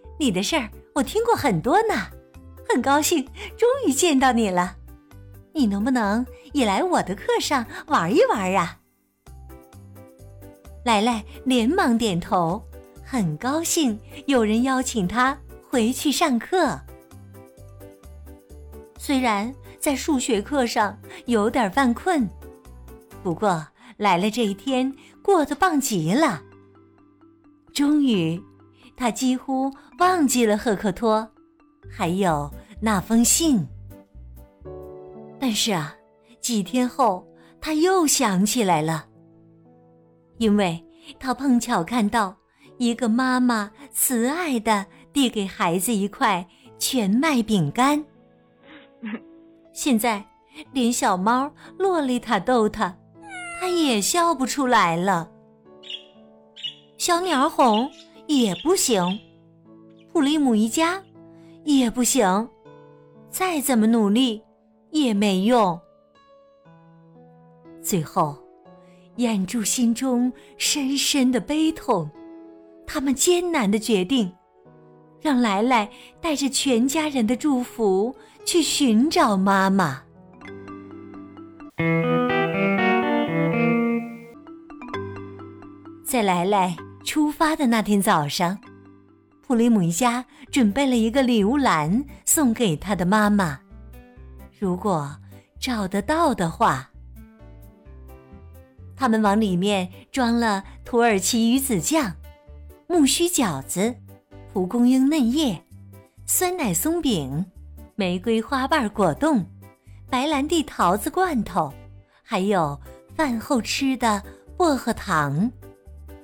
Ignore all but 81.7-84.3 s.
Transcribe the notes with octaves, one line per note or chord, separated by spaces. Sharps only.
E3
B3
E3 G4
G3
A#3 F#4
D4
E3
A#3